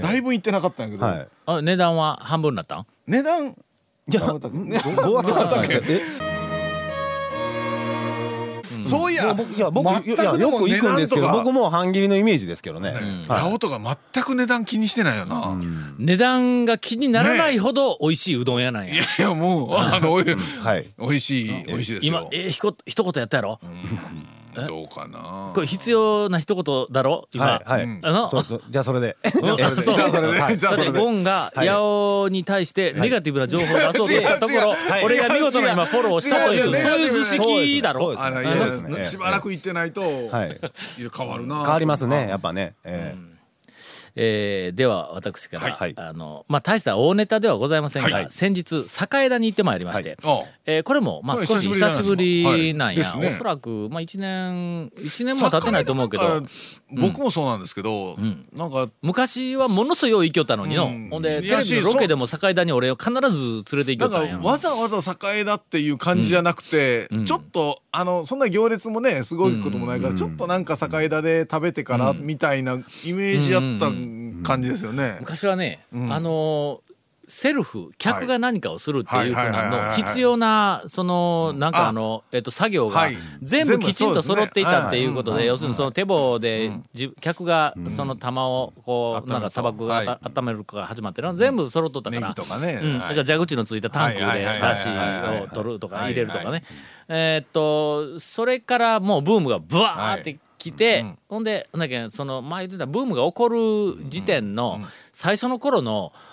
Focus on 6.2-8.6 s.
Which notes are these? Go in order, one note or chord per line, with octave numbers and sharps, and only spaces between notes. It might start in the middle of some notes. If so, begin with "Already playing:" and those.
Already playing: E2 D#3 G#3 D#4 D#5
D#5
C#5
A#2 A#3 D#4 C#5
A#4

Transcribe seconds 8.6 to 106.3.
そういや、僕いや僕いやよく行くんですけど僕も半切りのイメージですけどね、はい。八尾とか全く値段気にしてないよな、値段が気にならないほど美味しいうどん屋なんや。いやいやもうあのおいはい。美味しい美味しいですよ、今えーひこ一言やったやろ、どうかな？これ必要な一言だろ？今、はいはい、うん。あのそうそう。じゃあそれで。じゃあそれで。じゃあそれで、はいだってじゃあそれで。ゴンがはい。八尾に対してネガティブな情報を出そうとしたところ、はい。俺が見事な今フォローしたというそういう。図式だろ？そうですね。ね。しばらく行ってないと、はい。変わるな変わりますねやっぱね、ええーでは私から、はい。あのまあ大した大ネタではございませんが、はい。先日栄田に行ってまいりまして、あえーこれもまあ少し久しぶりなんや、ね。おそらくまあ1年一年も経ってないと思うけど。僕もそうなんですけど、ん。なんか昔はものすごい行きよったのにの、うん。ほんでテレビのロケでも栄田に俺を必ず連れて行きよったんわざわざ栄だっていう感じじゃなくて、うん。ちょっとあのそんな行列もねすごいこともないから、ちょっとなんか栄田で食べてからみたいなイメージやった感じですよね。昔はね、ん。あのーセルフ客が何かをするっていうふうなの必要なそのなんかああ。のえっと作業がはい。全部きちんと揃っていたっていうことで要するにその手棒でじ客がその玉をこうなんか砂漠がは温めるから始まってるの全部揃っとったかネらだはい。から蛇口のついたタンクではいはいはいはいだしを取るとか入れるとかねえーっとそれからもうブームがブワーって来て、ほんでなんだっけその前言ってたブームが起こる時点の最初の頃の